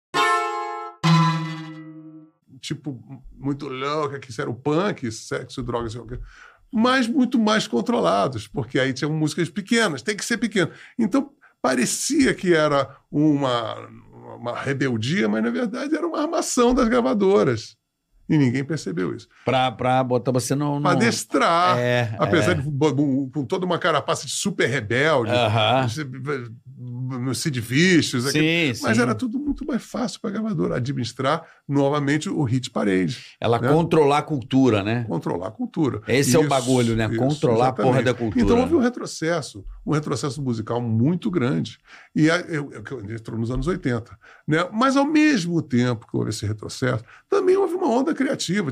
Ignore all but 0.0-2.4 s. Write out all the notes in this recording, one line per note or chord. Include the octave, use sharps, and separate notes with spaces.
F4 G#4 A4
D#3